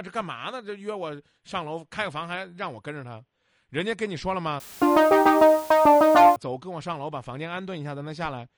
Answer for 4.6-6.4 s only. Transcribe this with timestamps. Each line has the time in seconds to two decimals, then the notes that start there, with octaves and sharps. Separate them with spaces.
4.82 D4 F4
4.96 D#4
5.11 D#4 G4
5.25 D#4 G4
5.41 D#4
5.70 D#4
5.85 D4
6.01 D#4
6.15 D4 F4